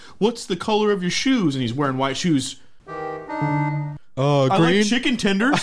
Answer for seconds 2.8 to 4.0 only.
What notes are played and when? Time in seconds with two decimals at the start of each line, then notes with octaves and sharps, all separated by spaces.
2.87 D#3 E3 G4
3.28 D4 D#4
3.41 D3